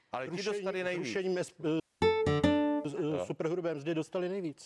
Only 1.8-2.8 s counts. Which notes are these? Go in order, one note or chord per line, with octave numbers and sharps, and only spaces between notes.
A4
D3
D4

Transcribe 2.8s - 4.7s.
superhrubé mzdy dostali nejvíc.